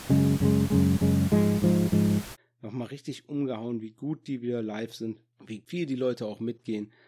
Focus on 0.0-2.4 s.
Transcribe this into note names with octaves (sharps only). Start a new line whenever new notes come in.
F#2 C#3 G#3
F#2 C#3 G#3
F#2 C#3 G#3
F#2 C#3 G#3
G#2 F3 G#3
G#2 F3 G#3
G#2 F3 G#3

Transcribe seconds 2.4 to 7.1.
nochmal richtig umgehauen, wie gut die wieder live sind, wie viel die Leute auch mitgehen.